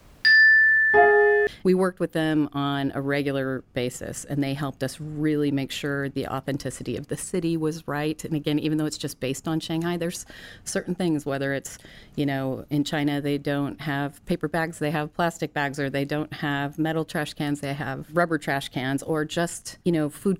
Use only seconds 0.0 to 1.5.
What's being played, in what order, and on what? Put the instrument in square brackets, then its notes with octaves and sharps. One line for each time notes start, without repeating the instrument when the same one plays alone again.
[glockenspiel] A6
[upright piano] G#4 F5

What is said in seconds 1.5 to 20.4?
We worked with them on a regular basis, and they helped us really make sure the authenticity of the city was right. And again, even though it's just based on Shanghai, there's certain things, whether it's, you know, in China, they don't have paper bags, they have plastic bags, or they don't have metal trash cans, they have rubber trash cans, or just, you know, food